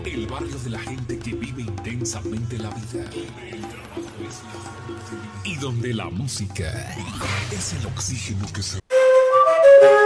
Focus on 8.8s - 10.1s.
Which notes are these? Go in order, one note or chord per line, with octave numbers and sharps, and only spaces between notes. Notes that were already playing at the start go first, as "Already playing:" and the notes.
C5
C5
D6
E5
C#5
G#4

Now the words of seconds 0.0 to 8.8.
el barrio de la gente que vive intensamente la vida. Y donde la música es el oxígeno que se